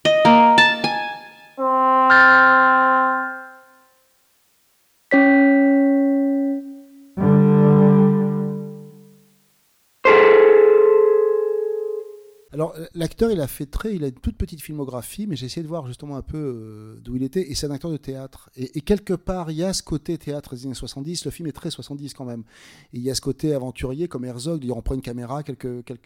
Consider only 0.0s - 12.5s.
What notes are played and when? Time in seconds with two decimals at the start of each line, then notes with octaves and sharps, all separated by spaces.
0.05 D#5
0.25 A#3
0.58 A5
0.84 G#5
1.60 C4
2.10 F6 G6 A6
5.11 C#4 C#5 B6
7.18 D3 G3
10.05 G#4 A4 C5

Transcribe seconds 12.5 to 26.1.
Alors, l'acteur, il a fait très, il a une toute petite filmographie, mais j'ai essayé de voir justement un peu euh, d'où il était, et c'est un acteur de théâtre. Et, quelque part, il y a ce côté théâtre des années 70, le film est très 70 quand même. Et il y a ce côté aventurier comme Herzog, on prend une caméra, quelques, quelques,